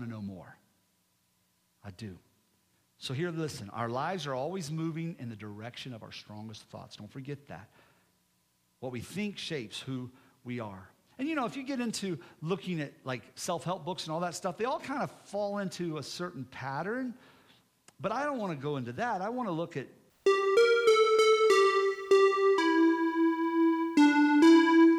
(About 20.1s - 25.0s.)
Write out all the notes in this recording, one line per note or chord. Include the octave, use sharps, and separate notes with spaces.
G4
A#4
A4
A4
G4
G4
E4
D4
E4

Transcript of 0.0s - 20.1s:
to know more. I do. So here, listen. Our lives are always moving in the direction of our strongest thoughts. Don't forget that. What we think shapes who we are. And you know, if you get into looking at like self help books and all that stuff, they all kind of fall into a certain pattern. But I don't want to go into that. I want to look at